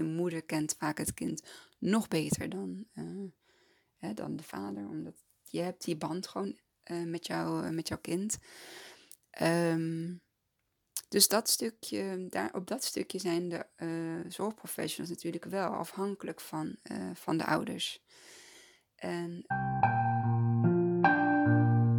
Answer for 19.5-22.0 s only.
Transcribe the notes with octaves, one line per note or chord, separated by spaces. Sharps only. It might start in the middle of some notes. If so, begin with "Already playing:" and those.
Already playing: C2 G5
A#2 G5
A#2
F3
D4 G5
A#2